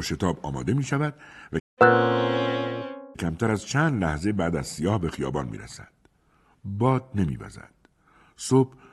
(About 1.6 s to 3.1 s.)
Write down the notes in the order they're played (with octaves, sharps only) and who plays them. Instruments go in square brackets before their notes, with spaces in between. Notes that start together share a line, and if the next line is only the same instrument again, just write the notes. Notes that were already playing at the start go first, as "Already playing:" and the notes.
[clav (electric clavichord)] A#2 [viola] C4 C#4 [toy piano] B4 [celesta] F#5 E6 F#6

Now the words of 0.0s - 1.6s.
شتاب آماده می شود و